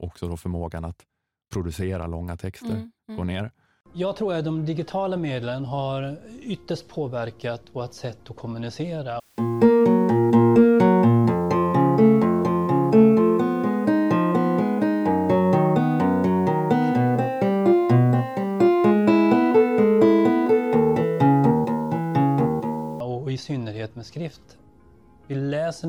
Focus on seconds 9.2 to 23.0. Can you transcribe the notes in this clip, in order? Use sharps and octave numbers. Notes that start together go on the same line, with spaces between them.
A#2
A#3
F#3
A#2
A#2
A#3
F#3
A#2
F2
F3
C#3
A3
F2
F3
C#3
A3
F3
B3
G#3
D#4
F3
B3
G#3
D#4
F#2
F#3
D#3
B3
F#2
F#3
D#3
B3
B2
C4
G3
F4
B2
C4
G3
F4
G#3
E4
B3
A4
G#3
E4
B3
A4
D#2
E3
C#3
D#2
D#2
E3
C#3
D#2
D#2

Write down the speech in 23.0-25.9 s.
och i synnerhet med skrift. Vi läser